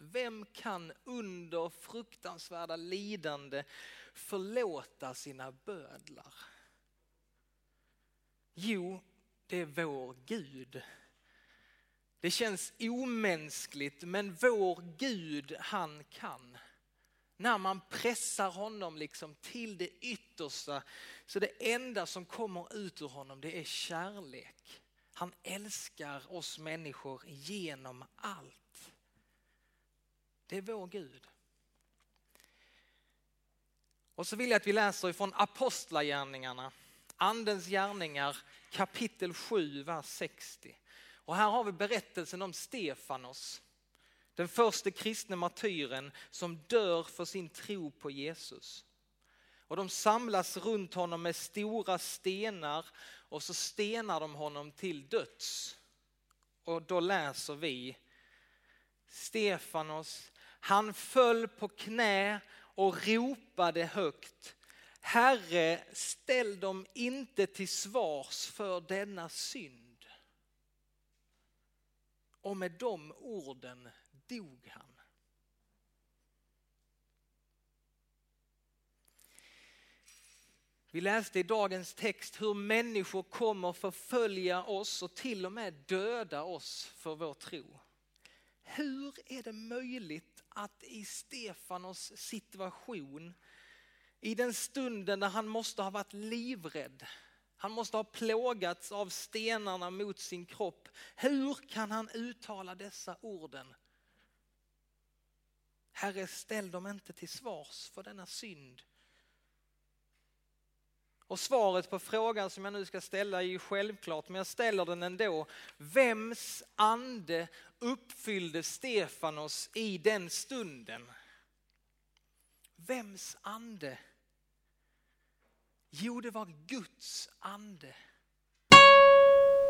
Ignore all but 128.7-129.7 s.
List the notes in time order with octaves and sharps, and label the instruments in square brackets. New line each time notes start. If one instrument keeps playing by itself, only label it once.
[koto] C#5